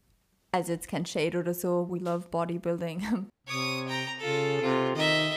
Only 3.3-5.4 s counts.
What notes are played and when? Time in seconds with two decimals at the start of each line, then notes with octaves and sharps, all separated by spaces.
3.47 C3 C#5 D#6
3.87 G5 A#5
4.19 C#3 F4 A4
4.61 C3 F4
4.95 D#3 D#5 E5